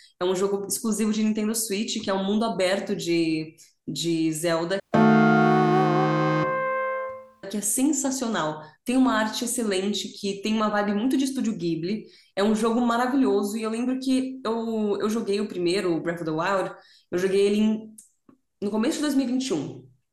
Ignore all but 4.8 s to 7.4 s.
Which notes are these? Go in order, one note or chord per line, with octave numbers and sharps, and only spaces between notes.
D#3 A3 F#4 F5
C5